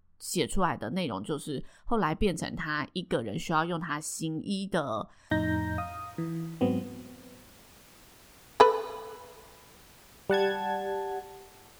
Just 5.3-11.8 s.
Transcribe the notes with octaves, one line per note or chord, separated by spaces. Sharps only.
F2 A2 D#4 A#5 G6 A#6
F5 D#6
E3
G#2 F#3 B3 C4
A4 B4
G3 F#5 A5 G#6